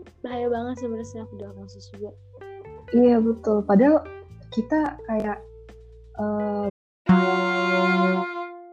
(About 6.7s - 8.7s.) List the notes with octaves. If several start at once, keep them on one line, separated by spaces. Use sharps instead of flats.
F#3 F4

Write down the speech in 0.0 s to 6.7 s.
bahaya banget sebenarnya self diagnosis juga Iya betul. Padahal kita kayak eh,